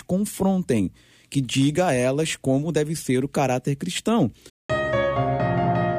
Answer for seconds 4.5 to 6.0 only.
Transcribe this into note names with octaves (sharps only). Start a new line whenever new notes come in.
C#2 D#5
C#2 C#5
C3 F5
A#1 D#5
F5
A#1
D#5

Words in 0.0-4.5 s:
confrontem, que diga a elas como deve ser o caráter cristão.